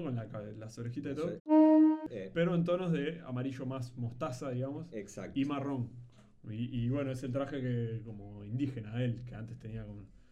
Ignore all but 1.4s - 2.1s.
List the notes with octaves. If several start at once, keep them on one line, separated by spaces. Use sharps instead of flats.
D#4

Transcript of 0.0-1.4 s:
Con la, las orejitas y todo.